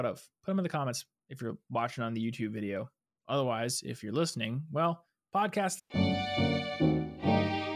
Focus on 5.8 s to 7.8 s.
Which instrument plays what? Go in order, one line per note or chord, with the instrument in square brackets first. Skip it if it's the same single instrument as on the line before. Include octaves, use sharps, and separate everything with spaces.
[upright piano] G1 F#2 F#3 A3 [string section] D5 F#5
[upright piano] F#2 D3 F#3 A#3
D#2 D#3 A3 C4 F#4
[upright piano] G2 D3 F#3 A3 D4 [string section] D#4 G4